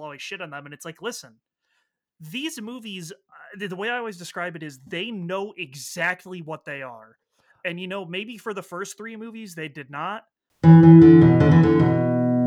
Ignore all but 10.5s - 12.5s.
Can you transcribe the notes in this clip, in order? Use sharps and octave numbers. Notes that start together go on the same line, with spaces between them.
E3
E3
D3
B2
D3
E3
D3
B2